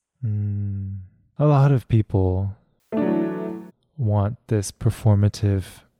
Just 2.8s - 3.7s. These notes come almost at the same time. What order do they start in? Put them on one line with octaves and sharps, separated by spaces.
A3 D4 F#3 E3